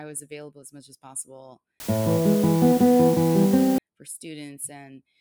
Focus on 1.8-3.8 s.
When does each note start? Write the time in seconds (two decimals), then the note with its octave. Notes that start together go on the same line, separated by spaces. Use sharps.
1.88 A2
2.06 E3
2.25 G#3
2.43 E3
2.62 B3
2.80 B3
2.99 E3
3.16 E3
3.35 G3
3.53 C4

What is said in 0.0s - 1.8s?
was available as much as possible